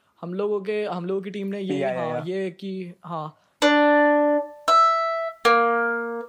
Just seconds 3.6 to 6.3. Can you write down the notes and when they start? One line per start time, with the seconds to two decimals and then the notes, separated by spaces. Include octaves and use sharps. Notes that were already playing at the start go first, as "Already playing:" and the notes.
3.62 D4
4.68 E5
5.45 A#3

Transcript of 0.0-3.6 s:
हम लोगों के हम लोगों की टीम ने ये Yeah, yeah, हाँ yeah. ये कि हाँ